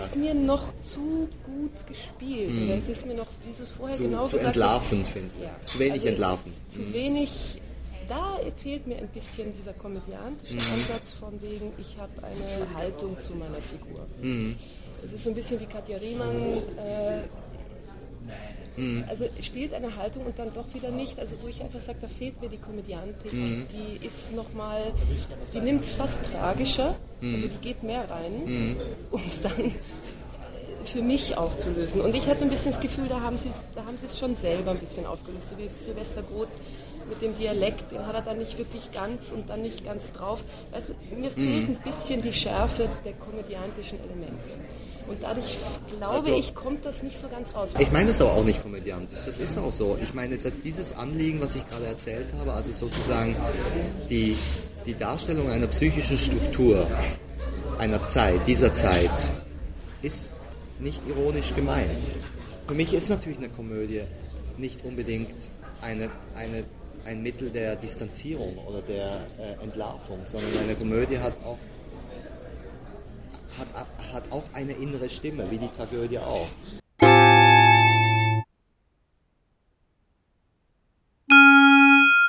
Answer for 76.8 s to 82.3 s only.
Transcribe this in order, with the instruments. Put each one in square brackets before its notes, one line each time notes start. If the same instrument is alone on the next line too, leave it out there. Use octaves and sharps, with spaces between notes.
[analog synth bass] A2 [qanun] C4 F4 G4 [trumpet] G#5 [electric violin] A5 C#7
[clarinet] C#4 [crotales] F6 D#7